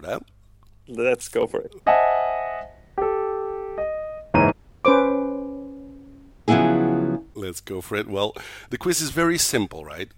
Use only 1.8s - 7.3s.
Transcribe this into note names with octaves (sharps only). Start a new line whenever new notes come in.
C5 D#5 E5 F#5 G#5 A5
G4 A4
D#5
F#1 G#2 E3 C#5 A#5 D#7
C#4 B4 C5 D6
C#3 F3 F#3 B3 E4 G#4